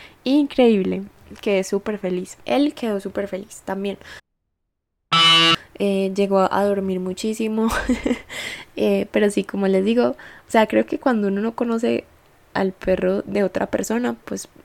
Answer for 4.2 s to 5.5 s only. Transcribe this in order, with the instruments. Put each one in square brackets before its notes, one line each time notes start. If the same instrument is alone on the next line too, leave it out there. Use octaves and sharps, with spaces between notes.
[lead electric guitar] E3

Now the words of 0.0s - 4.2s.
increíble quedé súper feliz. Él quedó súper feliz también.